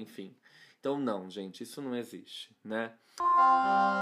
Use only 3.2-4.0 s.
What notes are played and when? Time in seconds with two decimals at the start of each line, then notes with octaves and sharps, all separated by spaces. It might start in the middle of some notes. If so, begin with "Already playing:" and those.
Already playing: F4
3.37 C4 F5
3.63 G3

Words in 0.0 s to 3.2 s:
enfim. Então, não, gente, isso não existe, né?